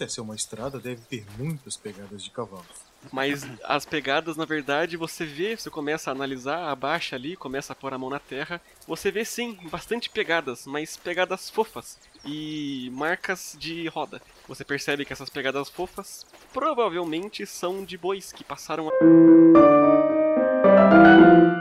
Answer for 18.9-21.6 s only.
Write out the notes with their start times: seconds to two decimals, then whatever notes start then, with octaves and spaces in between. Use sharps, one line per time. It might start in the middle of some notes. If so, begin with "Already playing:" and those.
Already playing: C5 C6
19.01 E3
19.27 E3
19.55 D3 D5 D6
19.82 D#4
20.10 D#4
20.36 C4
20.64 G3 D5 D6
20.77 E5 E6
20.91 E3 F5 F6
21.04 F#5 F#6
21.18 F3 F5 F6